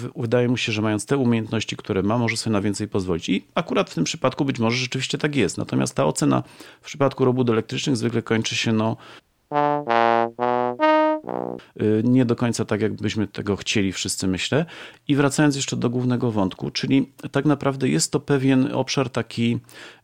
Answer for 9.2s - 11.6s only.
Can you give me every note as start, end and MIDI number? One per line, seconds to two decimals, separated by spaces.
9.52 9.80 50
9.87 10.24 46
10.39 10.70 47
10.80 11.14 63
11.25 11.55 35